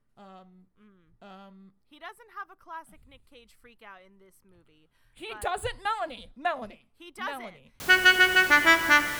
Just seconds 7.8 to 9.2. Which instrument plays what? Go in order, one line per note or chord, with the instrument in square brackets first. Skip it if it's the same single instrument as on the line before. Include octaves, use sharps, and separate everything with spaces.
[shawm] F#4
F#4
F#4
F#4
D4
E4
D4